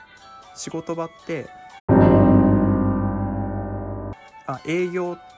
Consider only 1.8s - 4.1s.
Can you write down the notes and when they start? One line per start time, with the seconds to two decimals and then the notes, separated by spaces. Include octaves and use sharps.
1.89 G#1 G2 F3 C4 D#4